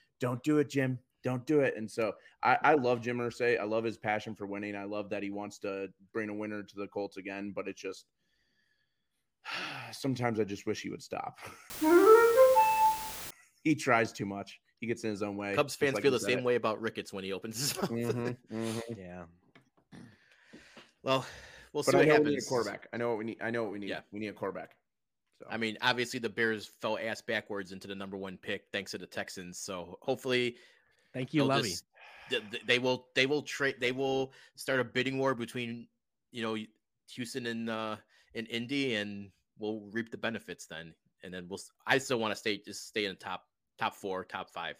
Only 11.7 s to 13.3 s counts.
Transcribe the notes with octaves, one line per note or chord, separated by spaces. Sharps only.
D#4
F4
G4
A4
A#4
C5
A5